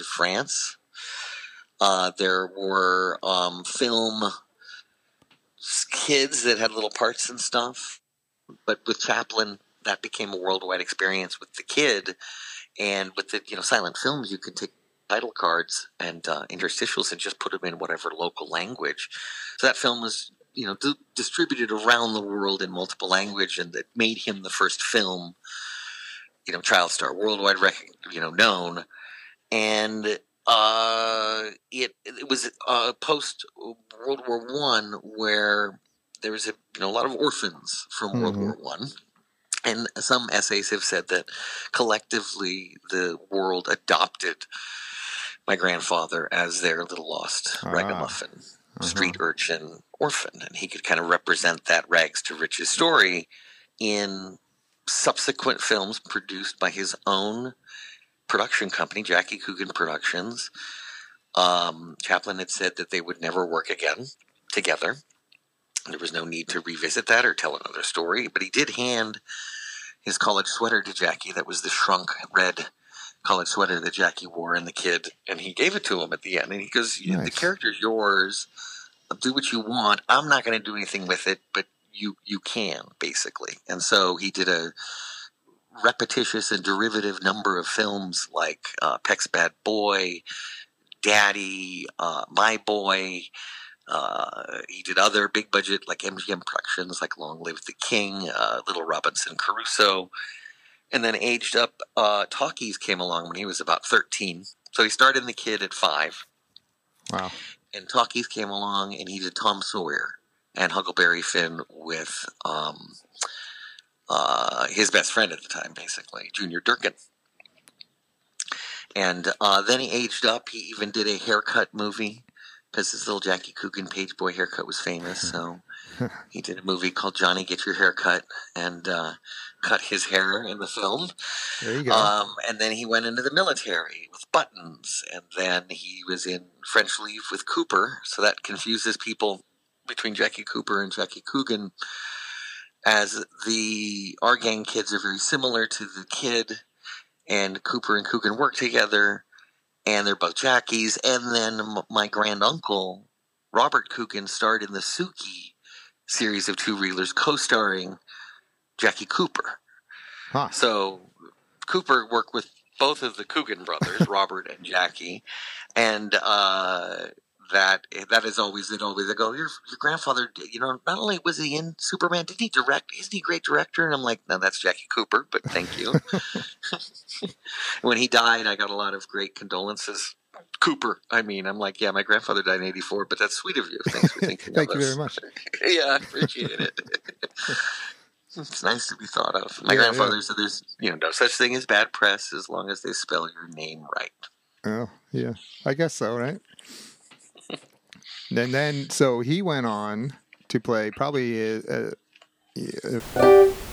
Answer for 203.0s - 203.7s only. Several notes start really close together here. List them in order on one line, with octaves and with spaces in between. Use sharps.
F#5 D5 G4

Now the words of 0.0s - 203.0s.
France. Uh, there were um, film kids that had little parts and stuff. But with Chaplin, that became a worldwide experience with the kid. And with the you know silent films, you could take title cards and uh, interstitials and just put them in whatever local language. So that film was, you know, di- distributed around the world in multiple language, and that made him the first film, you know, child star, worldwide, rec- you know, known. And uh, it it was uh, post World War One where there was a you know a lot of orphans from World Mhm. War One. And some essays have said that collectively the world adopted my grandfather as their little lost Ah. ragamuffin, Street urchin, orphan, and he could kind of represent that rags to riches story in subsequent films produced by his own production company, Jackie Coogan Productions. Um, Chaplin had said that they would never work again together. There was no need to revisit that or tell another story, but he did hand his college sweater to Jackie that was the shrunk red college sweater that Jackie wore and the kid, and he gave it to him at the end. And he goes, "The character's yours. Do what you want. I'm not going to do anything with it, but you you can basically." And so he did a repetitious and derivative number of films like uh, Peck's Bad Boy, Daddy, uh, My Boy. Uh, he did other big budget like MGM productions like Long Live the King, uh, Little Robinson Crusoe, and then aged up. Uh, Talkies came along when he was about 13. So he started in The Kid at five, Wow. And Talkies came along and he did Tom Sawyer and Huckleberry Finn with um, uh, his best friend at the time, basically, Junior Durkin. And uh, then he aged up. He even did a haircut movie because his little Jackie Coogan page boy haircut was famous. So he did a movie called Johnny Get Your Haircut and uh, cut his hair in the film. There you go. Um, and then he went into the military with buttons, and then he was in French Leave with Cooper. So that confuses people between Jackie Cooper and Jackie Coogan, as the our gang kids are very similar to the kid, and Cooper and Coogan work together, and they're both Jackies. And then m- my grand uncle Robert Coogan starred in the Sooky series of two reelers, co-starring Jackie Cooper. huh. So Cooper worked with both of the Coogan brothers, Robert and Jackie, and uh, that eh, that is always it. Always I go, your your grandfather, you know, not only was he in Superman, did he direct? Isn't he a great director? And I'm like, no, that's Jackie Cooper, but thank you. when he died, I got a lot of great condolences. Cooper, I mean, I'm like, yeah, my grandfather died in '84, but that's sweet of you. Thanks for thinking Thank you us. very much. yeah, I appreciate it. it's nice to be thought of. My Yeah, grandfather yeah. said there's you know no such thing as bad press as long as they spell your name right. Oh, yeah. I guess so, right? And then, so he went on to play probably uh, uh,